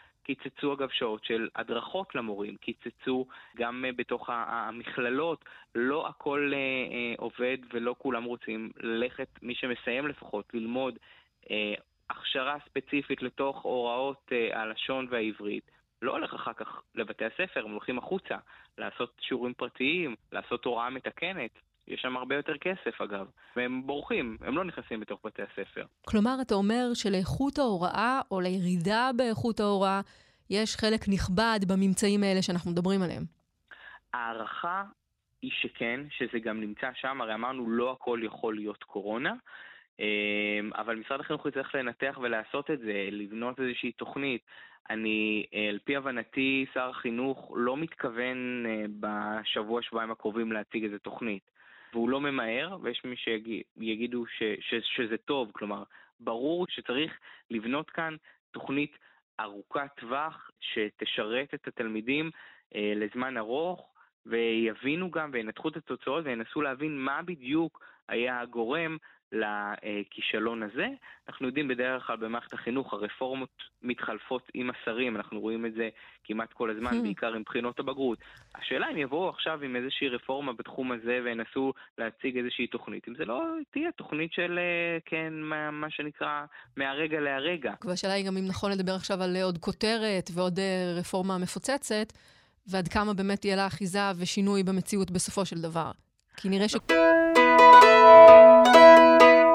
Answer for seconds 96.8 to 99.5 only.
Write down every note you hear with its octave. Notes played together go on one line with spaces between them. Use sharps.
E4 B4
B3 B4
B4
F#5
A4 B4 E5
B3
F#5
E4 B4 E5
B4
B3 B4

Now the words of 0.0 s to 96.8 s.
קיצצו אגב שעות של הדרכות למורים, קיצצו גם uh, בתוך המכללות, לא הכל uh, uh, עובד ולא כולם רוצים ללכת, מי שמסיים לפחות, ללמוד הכשרה ספציפית לתוך הוראות הלשון והעברית. לא הולך אחר כך לבתי הספר, הם הולכים החוצה, לעשות שיעורים פרטיים, לעשות הוראה מתקנת, יש שם הרבה יותר כסף אגב, והם בורחים, הם לא נכנסים בתוך בתי הספר. כלומר, אתה אומר שלאיכות ההוראה, או לירידה באיכות ההוראה, יש חלק נכבד בממצאים האלה שאנחנו מדברים עליהם. הערכה היא שכן, שזה גם נמצא שם, הרי אמרנו לא הכל יכול להיות קורונה, אמ, אבל משרד החינוך יצטרך לנתח ולעשות את זה, לבנות איזושהי תוכנית. אני, אה, על פי הבנתי, שר החינוך לא מתכוון אה, בשבוע, שבועיים הקרובים להציג איזה תוכנית. והוא לא ממהר, ויש מי שיגידו ש, ש, שזה טוב, כלומר, ברור שצריך לבנות כאן תוכנית ארוכת טווח שתשרת את התלמידים אה, לזמן ארוך, ויבינו גם וינתחו את התוצאות וינסו להבין מה בדיוק היה הגורם לכישלון הזה. אנחנו יודעים בדרך כלל במערכת החינוך הרפורמות מתחלפות עם השרים, אנחנו רואים את זה כמעט כל הזמן, hmm. בעיקר עם בחינות הבגרות. השאלה אם יבואו עכשיו עם איזושהי רפורמה בתחום הזה וינסו להציג איזושהי תוכנית, אם זה לא תהיה תוכנית של, אה, כן, מה, מה שנקרא, מהרגע להרגע. והשאלה היא גם אם נכון לדבר עכשיו על עוד כותרת ועוד אה, רפורמה מפוצצת. ועד כמה באמת תהיה לה אחיזה ושינוי במציאות בסופו של דבר. כי נראה נכון.